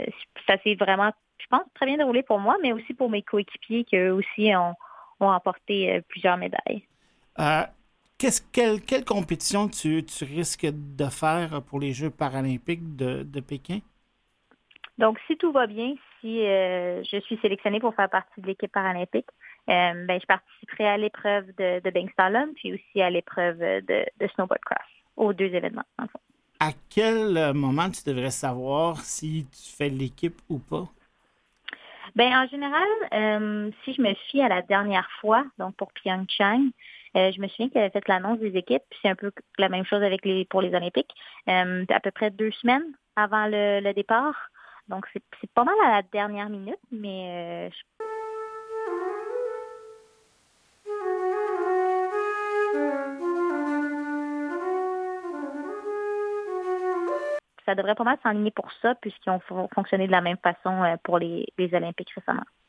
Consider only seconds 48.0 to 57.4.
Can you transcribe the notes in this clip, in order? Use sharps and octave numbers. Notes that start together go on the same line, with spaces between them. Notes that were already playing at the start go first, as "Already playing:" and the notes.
Already playing: A4
A4
F4
F#4
G#4
A4
B4
A4
G#4
F#4
F#4
G#4
F#4
F4
F#4
G#4
D4
C#4
F4
F4
D4
D4
D4
D4
F4
F#4
F4
D4
C#4
D4
F#4
G#4
G#4
F#4
F#4
F#4
F4
D5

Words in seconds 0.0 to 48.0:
ça s'est vraiment, je pense, très bien déroulé pour moi, mais aussi pour mes coéquipiers qui, eux aussi, ont, ont emporté plusieurs médailles quelle, compétition tu, risques de faire pour les Jeux paralympiques de, Pékin? Donc, si tout va bien, si euh, je suis sélectionnée pour faire partie de l'équipe paralympique, euh, ben, je participerai à l'épreuve de, de Bank puis aussi à l'épreuve de, snowboard cross, aux deux événements, en À quel moment tu devrais savoir si tu fais l'équipe ou pas? Ben, en général, euh, si je me fie à la dernière fois, donc pour Pyeongchang, euh, je me souviens qu'elle avait fait l'annonce des équipes, puis c'est un peu la même chose avec les pour les Olympiques, euh, à peu près deux semaines avant le, départ. Donc, c'est pas mal à la dernière minute, mais euh,